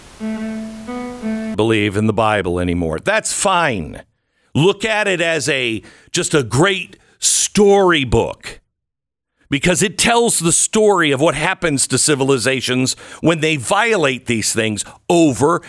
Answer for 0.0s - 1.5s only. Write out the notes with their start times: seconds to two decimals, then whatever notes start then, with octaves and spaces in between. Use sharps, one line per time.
0.20 A3
0.87 B3
1.21 A3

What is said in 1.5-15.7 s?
believe in the Bible anymore. That's fine. Look at it as a just a great storybook because it tells the story of what happens to civilizations when they violate these things over